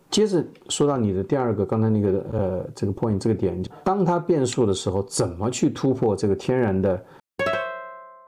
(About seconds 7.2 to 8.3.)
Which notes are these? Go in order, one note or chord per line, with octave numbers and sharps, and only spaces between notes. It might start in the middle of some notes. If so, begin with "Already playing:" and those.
C#5
E5
C5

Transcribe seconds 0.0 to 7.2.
接着说到你的第二个，刚才那个呃这个 point 这个点，当它变数的时候，怎么去突破这个天然的